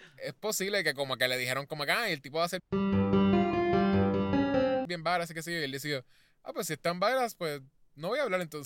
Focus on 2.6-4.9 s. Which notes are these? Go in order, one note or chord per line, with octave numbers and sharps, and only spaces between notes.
G3
G2
G3
F4
F4
G3
G2
G3
C#4
C4